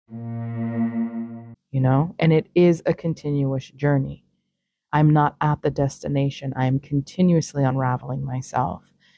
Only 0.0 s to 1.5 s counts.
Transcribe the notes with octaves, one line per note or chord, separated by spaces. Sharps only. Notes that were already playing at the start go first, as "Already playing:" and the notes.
A#2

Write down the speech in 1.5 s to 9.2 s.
you know? And it is a continuous journey. I'm not at the destination. I am continuously unraveling myself,